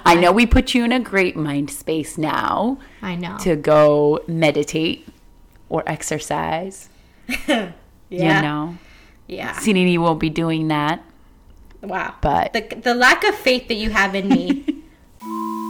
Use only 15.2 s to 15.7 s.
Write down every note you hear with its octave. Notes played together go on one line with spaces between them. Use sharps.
A3 E4 B5
C6
B5
C6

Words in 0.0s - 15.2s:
I know we put you in a great mind space now I know. to go meditate or exercise. yeah. You know, Yeah. Sinini won't be doing that, Wow. but the the lack of faith that you have in me